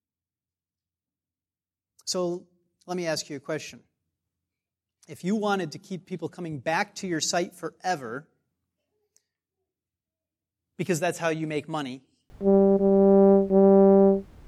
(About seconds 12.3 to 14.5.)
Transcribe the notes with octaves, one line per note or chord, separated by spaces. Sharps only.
G3
G3
G3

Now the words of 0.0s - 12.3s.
So let me ask you a question. If you wanted to keep people coming back to your site forever, because that's how you make money,